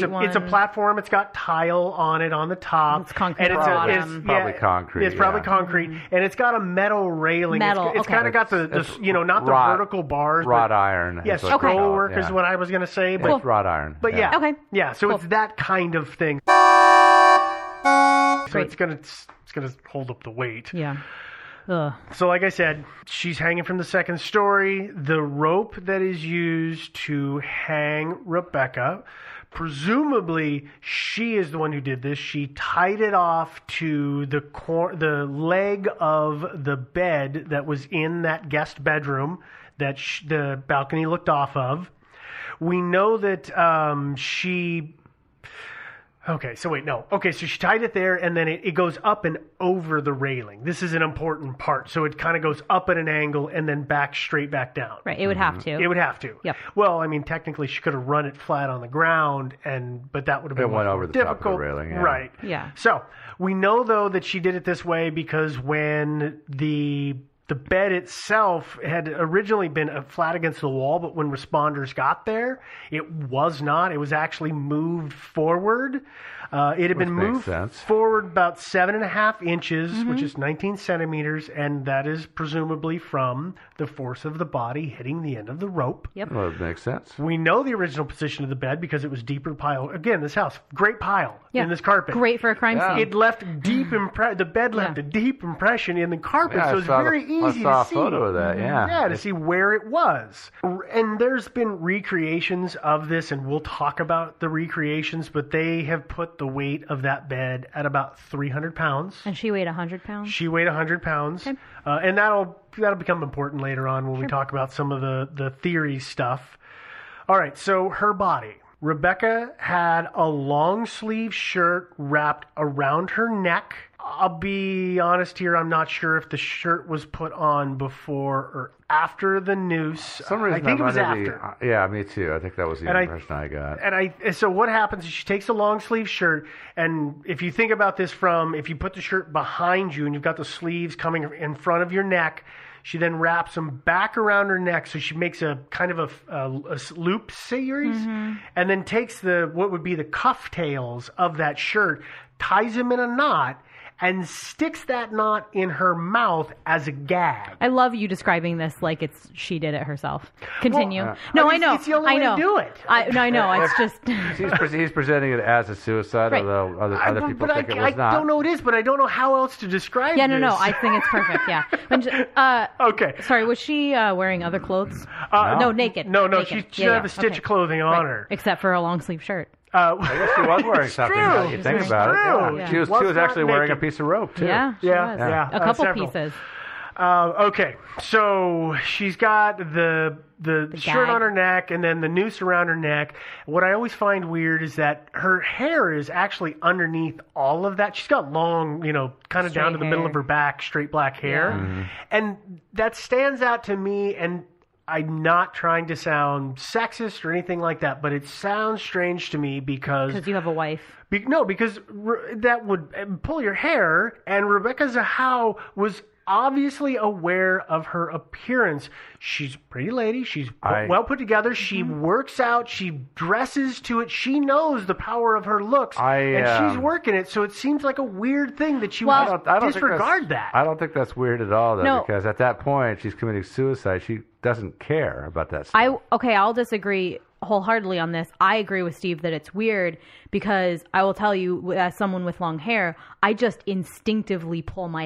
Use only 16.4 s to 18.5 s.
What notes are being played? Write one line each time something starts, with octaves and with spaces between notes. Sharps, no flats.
E4 F#4 D5 G5
C#4 F#5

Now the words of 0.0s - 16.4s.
a one? it's a platform. It's got tile on it on the top. It's concrete and it's a, bottom. it's, Probably yeah, concrete, It's probably yeah. concrete, mm-hmm. and it's got a metal railing. Metal, It's, it's okay. kind of got the, the you know not the vertical bars, wrought iron. yes, is what they call scroll it, work yeah. is what I was going to say. But It's wrought iron. But yeah, Okay. yeah. So Cool. it's that kind of thing.